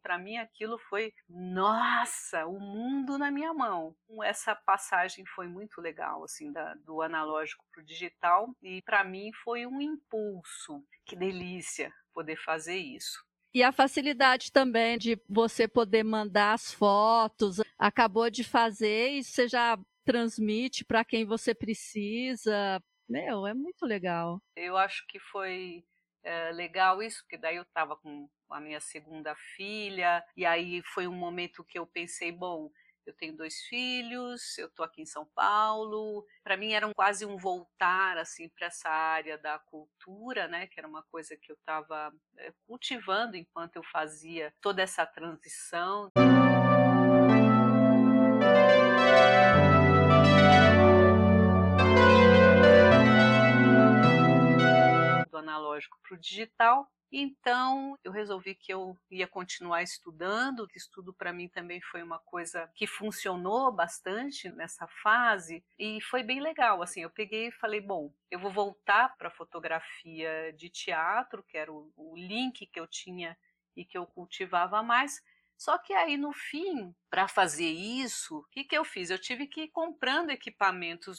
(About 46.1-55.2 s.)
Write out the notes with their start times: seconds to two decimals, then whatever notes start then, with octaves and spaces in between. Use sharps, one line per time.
46.16 B2 F#3 C4 D5
47.28 B2 A3 C4 E5
48.40 B2 G3 B3 D5
48.55 C5
48.69 D5
48.97 E5
49.06 F#5
49.16 E5
49.53 F#2 D3 G3 B3
50.10 D5
50.24 E5
50.37 F#5
50.52 E5
50.65 F#2 F#3 A3 D5
51.78 F#2 F#3 A3 C5
51.96 B4
52.09 C5
52.16 B4
52.34 C5
52.63 D5
52.90 B2 A3 C4 E5
53.05 F#5
53.19 E5
53.32 E5
54.03 C3 E3 B3 E5
54.59 F#5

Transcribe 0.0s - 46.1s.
para mim aquilo foi, nossa, o mundo na minha mão. Essa passagem foi muito legal, assim, da, do analógico para o digital e para mim foi um impulso. Que delícia poder fazer isso. E a facilidade também de você poder mandar as fotos, acabou de fazer e você já transmite para quem você precisa, meu, é muito legal. Eu acho que foi é, legal isso, porque daí eu estava com a minha segunda filha, e aí foi um momento que eu pensei, bom, eu tenho dois filhos, eu estou aqui em São Paulo. Para mim era um, quase um voltar assim para essa área da cultura, né? Que era uma coisa que eu estava é, cultivando enquanto eu fazia toda essa transição